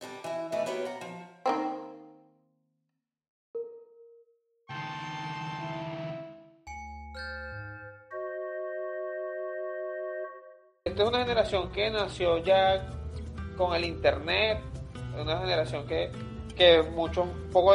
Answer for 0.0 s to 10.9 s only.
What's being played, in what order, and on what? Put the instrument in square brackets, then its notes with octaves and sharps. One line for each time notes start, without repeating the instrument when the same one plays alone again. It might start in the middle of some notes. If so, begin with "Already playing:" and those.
[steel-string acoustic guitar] G2 D3 G3 A5
E3 E4
E3 A3 D#4 G#4 B4 D5
F#3 A#3 B3 G4 B4 C#5
F#5 A#5
F3
[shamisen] D#3 A#3 C4
[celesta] A#4
[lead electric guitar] C#2 D#3 [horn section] G5 A5 C6
[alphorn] E4
[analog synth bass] D2 [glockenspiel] G#5 C#7
[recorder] C5 [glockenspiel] F6 G6 A6
[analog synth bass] G#2
[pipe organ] F#4 C5 D#5